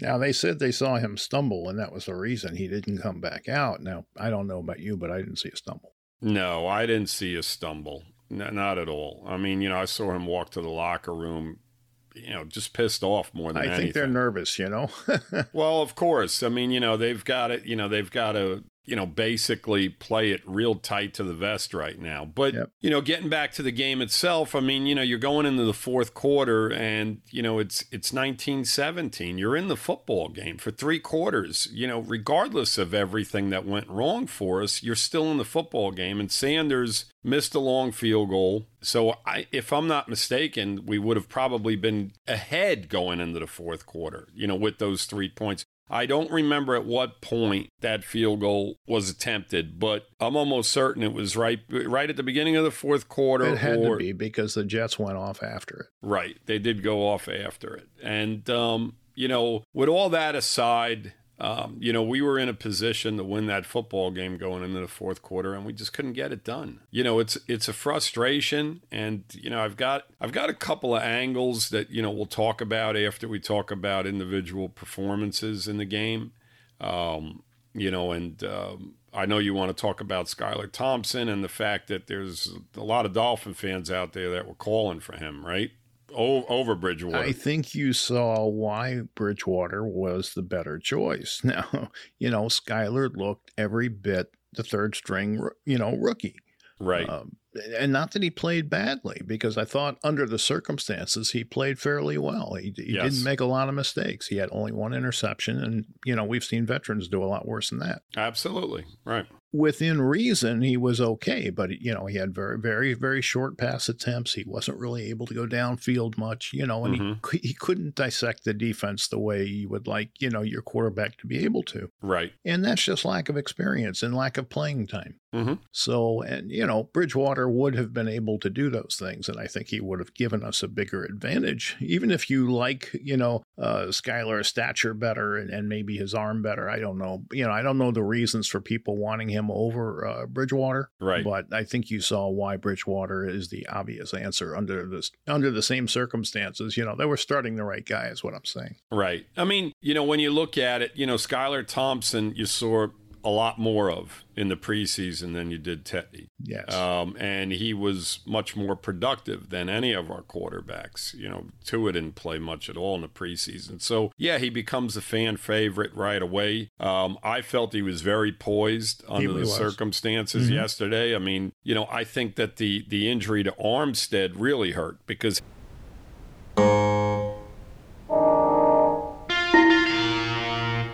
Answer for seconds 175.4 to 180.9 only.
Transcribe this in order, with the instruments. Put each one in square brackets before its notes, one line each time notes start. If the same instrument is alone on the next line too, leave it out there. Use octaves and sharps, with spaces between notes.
[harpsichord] G#2
[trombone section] F2 D#3 G#3 D4 D#4
[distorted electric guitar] F4
[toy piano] E4
[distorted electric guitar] F4
A#2 F5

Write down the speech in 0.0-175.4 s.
Now, they said they saw him stumble, and that was the reason he didn't come back out. Now, I don't know about you, but I didn't see a stumble. No, I didn't see a stumble. No, not at all. I mean, you know, I saw him walk to the locker room, you know, just pissed off more than I anything. think they're nervous, you know. well, of course. I mean, you know, they've got it, you know, they've got to you know, basically play it real tight to the vest right now. But, yep. you know, getting back to the game itself, I mean, you know, you're going into the fourth quarter and, you know, it's it's 1917. You're in the football game for 3 quarters. You know, regardless of everything that went wrong for us, you're still in the football game and Sanders missed a long field goal. So, I if I'm not mistaken, we would have probably been ahead going into the fourth quarter, you know, with those 3 points. I don't remember at what point that field goal was attempted, but I'm almost certain it was right right at the beginning of the fourth quarter. It had or, to be because the Jets went off after it. Right. They did go off after it. And, um, you know, with all that aside, um, you know, we were in a position to win that football game going into the fourth quarter, and we just couldn't get it done. You know, it's it's a frustration, and you know, I've got I've got a couple of angles that you know we'll talk about after we talk about individual performances in the game. Um, you know, and um, I know you want to talk about Skylar Thompson and the fact that there's a lot of Dolphin fans out there that were calling for him, right? Over Bridgewater. I think you saw why Bridgewater was the better choice. Now, you know, Skylar looked every bit the third string, you know, rookie. Right. Um, and not that he played badly, because I thought under the circumstances he played fairly well. He, he yes. didn't make a lot of mistakes. He had only one interception, and you know we've seen veterans do a lot worse than that. Absolutely right within reason, he was okay. But, you know, he had very, very, very short pass attempts. He wasn't really able to go downfield much, you know, and mm-hmm. he, he couldn't dissect the defense the way you would like, you know, your quarterback to be able to. Right. And that's just lack of experience and lack of playing time. Mm-hmm. So, and, you know, Bridgewater would have been able to do those things. And I think he would have given us a bigger advantage. Even if you like, you know, uh, Skylar's stature better and, and maybe his arm better. I don't know. You know, I don't know the reasons for people wanting him him over uh, Bridgewater. Right. But I think you saw why Bridgewater is the obvious answer under this under the same circumstances. You know, they were starting the right guy, is what I'm saying. Right. I mean, you know, when you look at it, you know, Skylar Thompson, you saw a lot more of in the preseason than you did Teddy. Yes. Um, and he was much more productive than any of our quarterbacks. You know, Tua didn't play much at all in the preseason. So, yeah, he becomes a fan favorite right away. Um, I felt he was very poised under the was. circumstances mm-hmm. yesterday. I mean, you know, I think that the, the injury to Armstead really hurt because